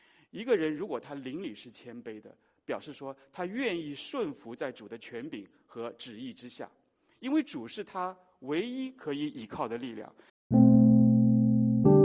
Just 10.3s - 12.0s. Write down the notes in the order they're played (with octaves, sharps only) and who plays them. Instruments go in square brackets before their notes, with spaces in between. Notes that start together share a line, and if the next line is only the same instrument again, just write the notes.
[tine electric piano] B2 A3 C4
D3 G3 D4 G4